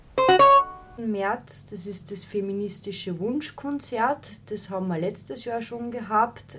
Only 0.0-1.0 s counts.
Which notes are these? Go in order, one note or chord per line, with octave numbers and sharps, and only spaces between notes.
C5
F#4
C#5